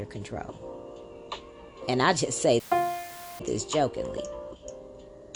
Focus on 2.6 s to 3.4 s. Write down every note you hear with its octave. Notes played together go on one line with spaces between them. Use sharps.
F4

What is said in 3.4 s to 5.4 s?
this jokingly,